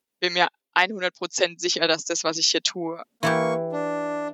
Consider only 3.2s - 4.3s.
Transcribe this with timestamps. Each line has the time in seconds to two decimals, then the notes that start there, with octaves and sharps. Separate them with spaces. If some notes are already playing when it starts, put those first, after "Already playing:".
3.23 E3 A#3 E4 G4 C#6
3.72 D4